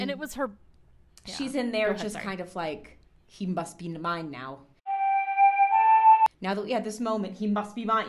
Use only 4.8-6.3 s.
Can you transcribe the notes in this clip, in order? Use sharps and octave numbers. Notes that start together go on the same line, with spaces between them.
G5
A5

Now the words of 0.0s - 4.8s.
And it was her she's in there ahead, just sorry. kind of like he must be mine now.